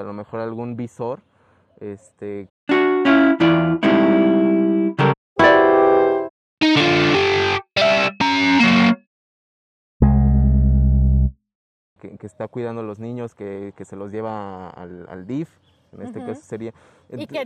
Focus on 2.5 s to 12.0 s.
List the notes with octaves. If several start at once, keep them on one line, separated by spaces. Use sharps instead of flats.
D4 F#4
C#4 E4 F4
E2 E3 E4 F4 D5
G3 G#3 C4 D#4 E4
C#3 F#3 G3 G4 A4 A#4
E2 B2 E4 F#4 G4 C5 D5
D#4
D3 F4
G4 A4
G3 E5
C#4 A#5
F#3 A#3
C2 G#3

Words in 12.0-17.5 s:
que, está cuidando a los niños, que, se los lleva al, DIF, en este caso sería. Y que